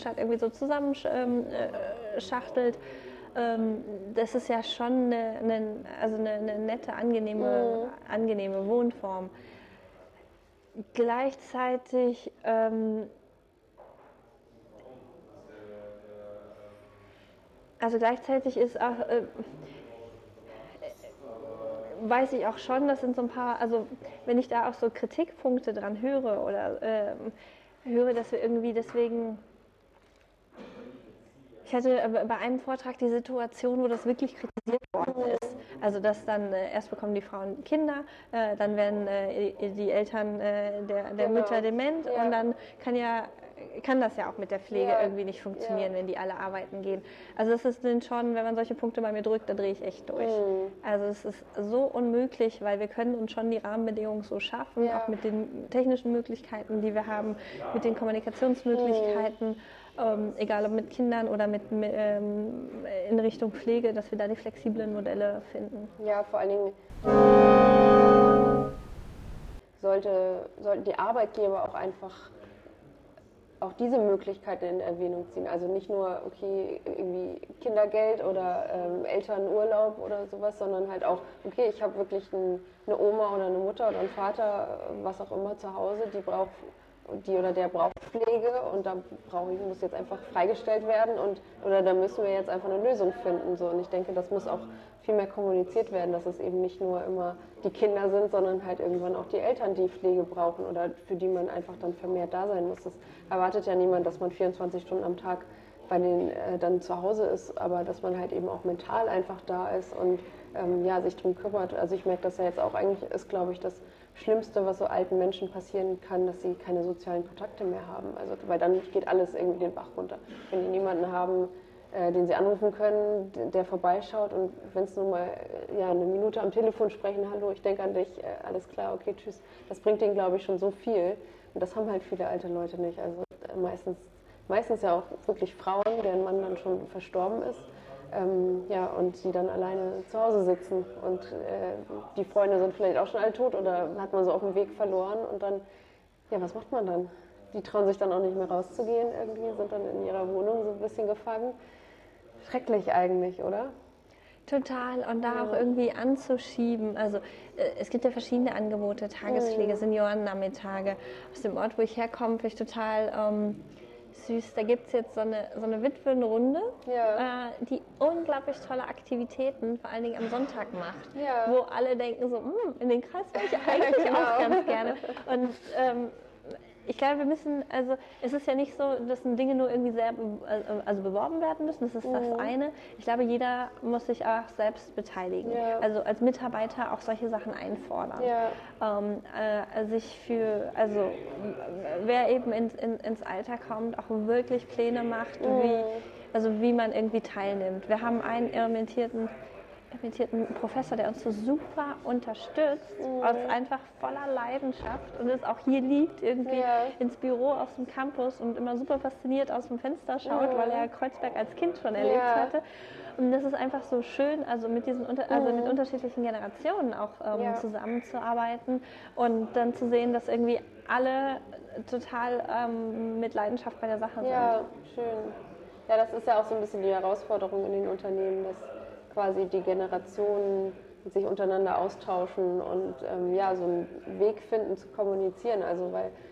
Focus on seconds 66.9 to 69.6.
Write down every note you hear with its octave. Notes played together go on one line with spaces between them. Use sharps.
C#3 G#3 A#3 C4 D#5 F#5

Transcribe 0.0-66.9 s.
Stadt irgendwie so zusammenschachtelt, ähm, äh, ähm, das ist ja schon eine, eine, also eine, eine nette, angenehme, angenehme Wohnform. Gleichzeitig ähm, also gleichzeitig ist auch, äh, weiß ich auch schon, das sind so ein paar, also wenn ich da auch so Kritikpunkte dran höre oder ähm, höre, dass wir irgendwie deswegen ich hatte äh, bei einem Vortrag die Situation, wo das wirklich kritisiert worden ist. Also dass dann äh, erst bekommen die Frauen Kinder, äh, dann werden äh, die Eltern äh, der, der Genau. Mütter dement Ja. und dann kann ja kann das ja auch mit der Pflege Ja. irgendwie nicht funktionieren, Ja. wenn die alle arbeiten gehen. Also es ist dann schon, wenn man solche Punkte bei mir drückt, da drehe ich echt durch. Mhm. Also es ist so unmöglich, weil wir können uns schon die Rahmenbedingungen so schaffen, auch mit den technischen Möglichkeiten, die wir haben, mit den Kommunikationsmöglichkeiten, Mhm. Ähm, egal ob mit Kindern oder mit ähm, in Richtung Pflege, dass wir da die flexiblen Modelle finden. Ja, vor allen Dingen